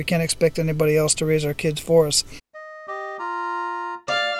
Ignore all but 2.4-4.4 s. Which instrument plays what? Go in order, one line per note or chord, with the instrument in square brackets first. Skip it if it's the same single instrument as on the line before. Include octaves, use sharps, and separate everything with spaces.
[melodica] D#5
G4 D#5
F4 A#5
[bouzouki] D5 [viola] F5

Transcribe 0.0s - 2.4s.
We can't expect anybody else to raise our kids for us